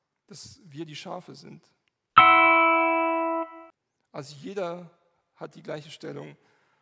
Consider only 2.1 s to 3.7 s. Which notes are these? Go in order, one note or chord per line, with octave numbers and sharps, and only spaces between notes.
E4 F#5 C6 E6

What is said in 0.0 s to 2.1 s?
dass wir die Schafe sind.